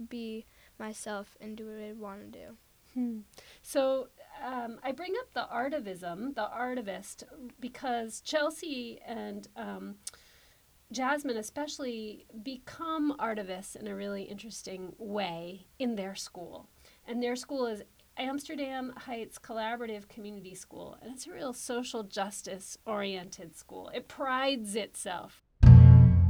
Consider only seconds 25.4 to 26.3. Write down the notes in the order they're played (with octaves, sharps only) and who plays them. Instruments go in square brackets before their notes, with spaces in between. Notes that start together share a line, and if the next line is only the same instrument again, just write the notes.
[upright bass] F2 B2